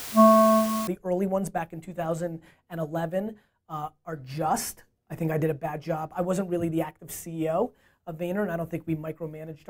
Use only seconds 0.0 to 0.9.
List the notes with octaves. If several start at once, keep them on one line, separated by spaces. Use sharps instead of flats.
A3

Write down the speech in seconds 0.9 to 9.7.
the early ones back in 2011 uh, are just. I think I did a bad job. I wasn't really the active CEO of Vayner, and I don't think we micromanaged